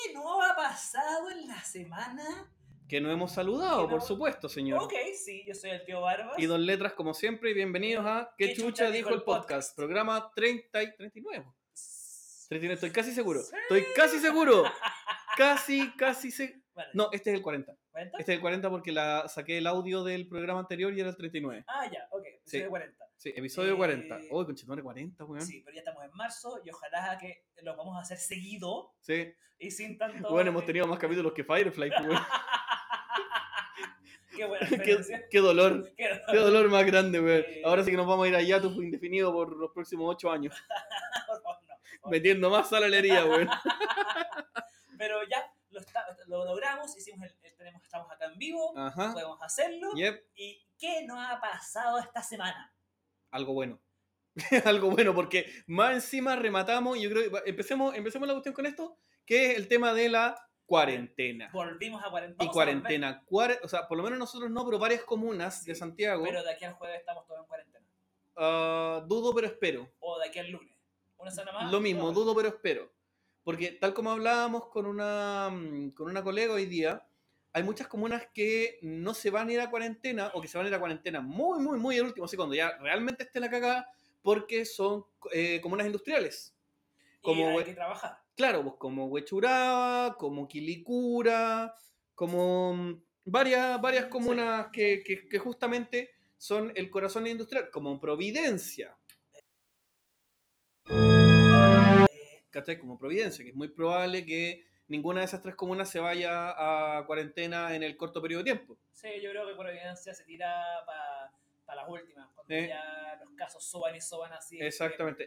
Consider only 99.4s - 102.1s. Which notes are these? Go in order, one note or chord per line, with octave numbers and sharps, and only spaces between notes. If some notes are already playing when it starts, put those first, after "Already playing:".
D2 A2 E3 A4 D#6 G#6
G3 D5 F5 D6